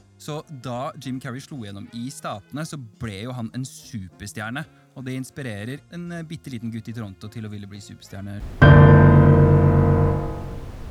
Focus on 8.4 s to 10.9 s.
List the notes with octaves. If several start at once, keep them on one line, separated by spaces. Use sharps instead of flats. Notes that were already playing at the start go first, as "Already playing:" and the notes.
F#1 C#2 D3 A#3 G6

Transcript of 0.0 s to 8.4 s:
Så da Jim Carrey slo gjennom i Statene, så ble jo han en superstjerne. Og det inspirerer en eh, bitte liten gutt i Toronto til å ville bli superstjerne